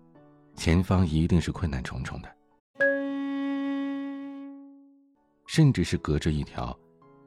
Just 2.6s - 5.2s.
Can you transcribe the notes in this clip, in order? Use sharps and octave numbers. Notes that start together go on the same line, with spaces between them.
C#4 C#5 G#6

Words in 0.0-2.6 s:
前方一定是困难重重的，